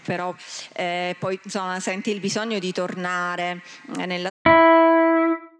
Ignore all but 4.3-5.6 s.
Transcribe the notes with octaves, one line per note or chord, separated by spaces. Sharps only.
E4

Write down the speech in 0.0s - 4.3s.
però eh, poi insomma, sente il bisogno di tornare eh, nella